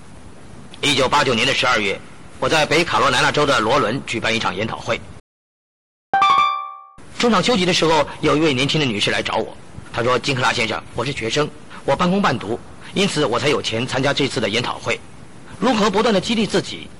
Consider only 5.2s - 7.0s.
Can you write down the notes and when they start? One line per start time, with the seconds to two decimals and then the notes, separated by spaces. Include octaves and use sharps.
6.14 G5
6.22 D6
6.30 C#6
6.38 D6